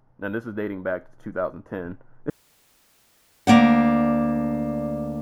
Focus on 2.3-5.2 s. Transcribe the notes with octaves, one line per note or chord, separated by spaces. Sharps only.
D2 A#3 D4 F#5